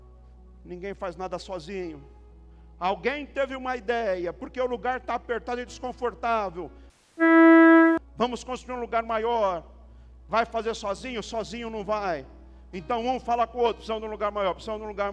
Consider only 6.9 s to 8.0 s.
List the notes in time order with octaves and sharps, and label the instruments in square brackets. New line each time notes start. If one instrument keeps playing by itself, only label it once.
[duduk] E4